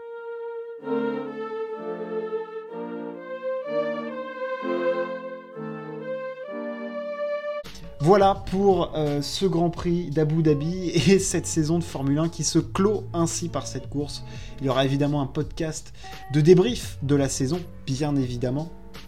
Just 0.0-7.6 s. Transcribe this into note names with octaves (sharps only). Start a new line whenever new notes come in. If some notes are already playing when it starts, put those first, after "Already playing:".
Already playing: A#4
D3 A3 C4 A#4
A4
F3 A3 D4 A4
F3 A#3 D4 A#4
C5
D#3 A#3 D4 D5
C5
F3 A3 C4
D#3 A3 C4 A4
C5
G3 A#3 D4 D5